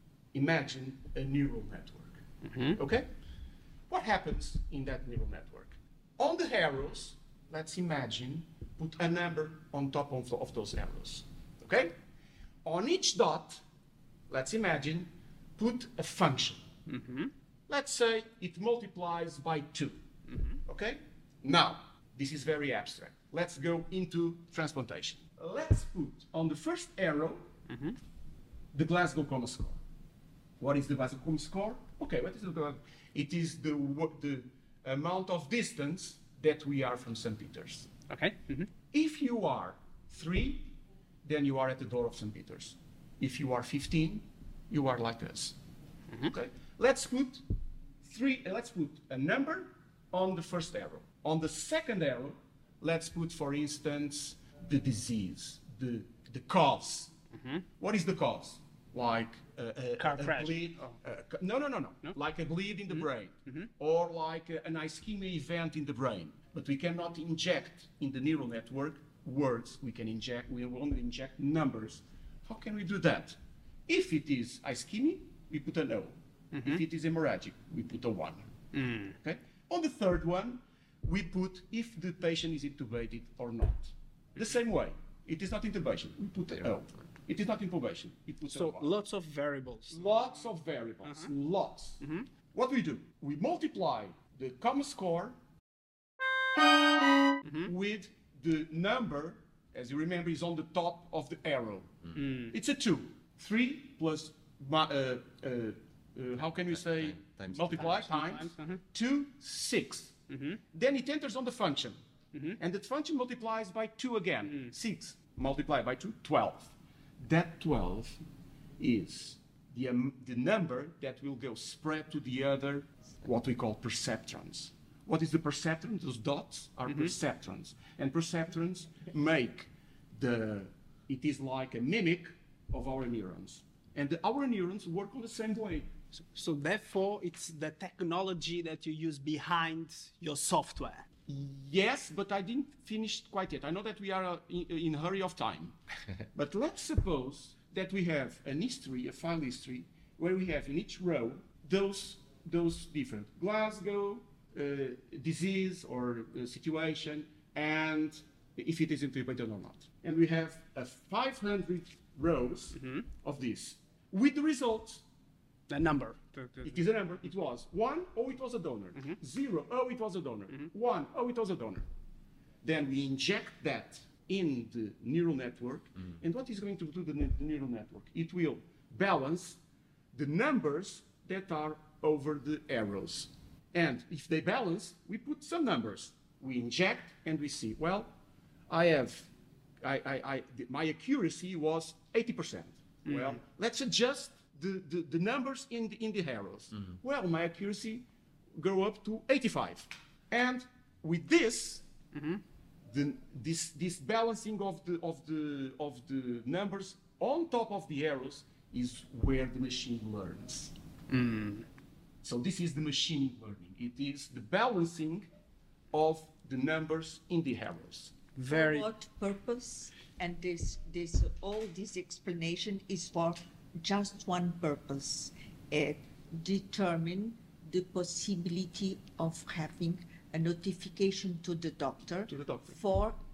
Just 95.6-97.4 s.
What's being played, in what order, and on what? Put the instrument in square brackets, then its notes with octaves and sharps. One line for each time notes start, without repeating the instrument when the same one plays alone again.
[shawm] C5
[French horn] D4 [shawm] D#4 [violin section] F#5 D#6 G6
[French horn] C#4 [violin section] B5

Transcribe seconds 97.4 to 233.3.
with the number, as you remember, is on the top of the arrow. It's a two. Three plus, uh, uh, uh, how can we say, time- times- multiply, Times, times, times, uh-huh. two, 6 Then it enters on the function. And the function multiplies by 2 again. 6 multiplied by 2, 12. That 12 is the, um, the number that will go spread to the other, what we call perceptrons. What is the perceptron? Those dots are perceptrons. And perceptrons make the, it is like a mimic of our neurons. And the, our neurons work on the same way. So therefore, it's the technology that you use behind your software. Yes, but I didn't finish quite yet. I know that we are uh, in, in hurry of time. but let's suppose that we have an history, a file history, where we have in each row those, those different Glasgow, uh, disease or uh, situation, and if it is intubated or not. And we have uh, 500 rows of this with the results The number. it is a number. It was one. Oh, it was a donor. Mm-hmm. Zero. Oh, it was a donor. Mm-hmm. One. Oh, it was a donor. Then we inject that in the neural network, mm. and what is going to do the, ne- the neural network? It will balance the numbers that are over the arrows, and if they balance, we put some numbers. We inject and we see. Well, I have, I, I, I th- my accuracy was 80%. Mm. Well, let's adjust the, the, the numbers in the, in the arrows. Mm-hmm. Well, my accuracy go up to 85. And with this, mm-hmm. the, this, this balancing of the, of, the, of the numbers on top of the arrows is where the machine learns. Mm-hmm. So this is the machine learning. It is the balancing of the numbers in the arrows. Very. For what purpose? And this, this, all this explanation is for just one purpose: uh, determine the possibility of having a notification to the doctor, To the doctor. for